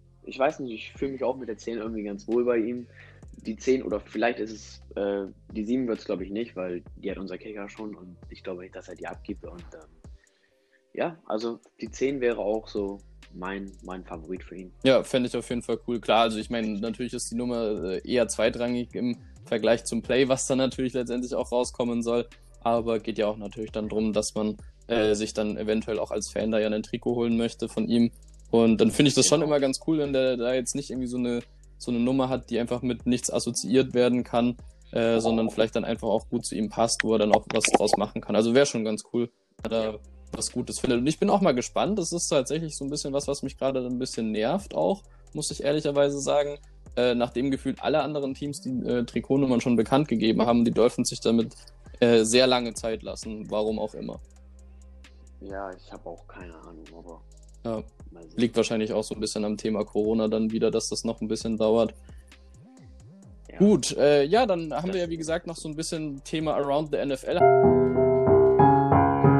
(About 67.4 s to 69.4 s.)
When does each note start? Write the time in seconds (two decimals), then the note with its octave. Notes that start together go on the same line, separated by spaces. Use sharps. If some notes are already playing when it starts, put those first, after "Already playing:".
Already playing: C3 F5
67.63 E2
67.95 C3
68.27 C2
68.59 C#3 G#5
68.92 C#2
69.24 C#3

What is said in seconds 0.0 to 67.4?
ich weiß nicht, ich fühle mich auch mit der 10 irgendwie ganz wohl bei ihm. Die 10 oder vielleicht ist es, äh, die 7 wird es glaube ich nicht, weil die hat unser Kicker schon und ich glaube nicht, dass er die abgibt. Und ähm, ja, also die 10 wäre auch so mein, mein Favorit für ihn. Ja, fände ich auf jeden Fall cool. Klar, also ich meine, natürlich ist die Nummer äh, eher zweitrangig im Vergleich zum Play, was dann natürlich letztendlich auch rauskommen soll. Aber geht ja auch natürlich dann darum, dass man äh, sich dann eventuell auch als Fan da ja ein Trikot holen möchte von ihm. Und dann finde ich das schon immer ganz cool, wenn der da jetzt nicht irgendwie so eine, so eine Nummer hat, die einfach mit nichts assoziiert werden kann, äh, sondern vielleicht dann einfach auch gut zu ihm passt, wo er dann auch was draus machen kann. Also wäre schon ganz cool, wenn er da was Gutes findet. Und ich bin auch mal gespannt. Das ist tatsächlich so ein bisschen was, was mich gerade ein bisschen nervt auch, muss ich ehrlicherweise sagen. Äh, nachdem gefühlt alle anderen Teams die äh, Trikotnummern schon bekannt gegeben haben, die Dolphins sich damit äh, sehr lange Zeit lassen, warum auch immer. Ja, ich habe auch keine Ahnung, aber ja. Liegt wahrscheinlich auch so ein bisschen am Thema Corona dann wieder, dass das noch ein bisschen dauert. Ja. Gut, äh, ja, dann haben das wir ja wie gesagt noch so ein bisschen Thema Around the NFL.